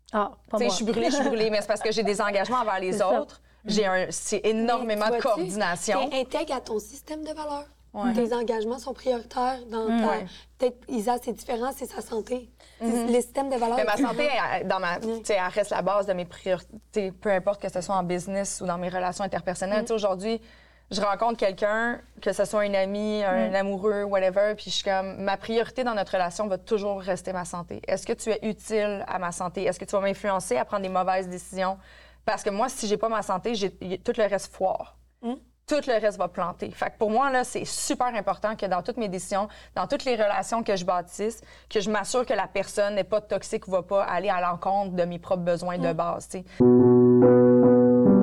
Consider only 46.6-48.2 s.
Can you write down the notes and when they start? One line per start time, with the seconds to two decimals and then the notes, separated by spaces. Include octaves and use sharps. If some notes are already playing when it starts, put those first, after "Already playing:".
Already playing: B2 B3
46.79 B2
47.22 B3
47.63 B3
48.05 G3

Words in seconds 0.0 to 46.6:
Ah, pas Tu sais, moi. je suis brûlée, je suis brûlée, mais c'est parce que j'ai des engagements envers les ça. J'ai un, c'est énormément de coordination. Intègre à ton système de valeurs. Tes engagements sont prioritaires dans ta... Mm. Ouais. Peut-être, Isa, c'est différent, c'est sa santé. Le système de valeurs... Mais ma est santé, elle, dans ma, sais, elle reste la base de mes priorités, peu importe que ce soit en business ou dans mes relations interpersonnelles. Tu sais, aujourd'hui, je rencontre quelqu'un, que ce soit un ami, un amoureux, whatever, puis je suis comme, ma priorité dans notre relation va toujours rester ma santé. Est-ce que tu es utile à ma santé? Est-ce que tu vas m'influencer à prendre des mauvaises décisions? Parce que moi, si j'ai pas ma santé, j'ai tout le reste foire. Tout le reste va planter. Fait que pour moi, là, c'est super important que dans toutes mes décisions, dans toutes les relations que je bâtisse, que je m'assure que la personne n'est pas toxique ou va pas aller à l'encontre de mes propres besoins de base, tu sais.